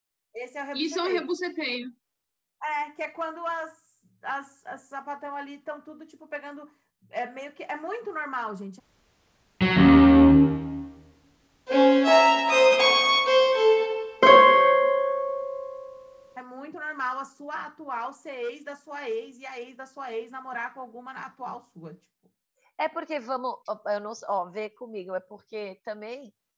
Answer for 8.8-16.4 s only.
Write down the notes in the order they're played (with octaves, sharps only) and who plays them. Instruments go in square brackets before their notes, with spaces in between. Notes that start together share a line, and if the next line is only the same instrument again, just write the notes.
[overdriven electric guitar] F#3
[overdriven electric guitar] D#2 [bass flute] C#4
[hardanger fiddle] C#4 C5
E5 A#5
C5 D#6
C#6
C5
A4
[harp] C5 C#5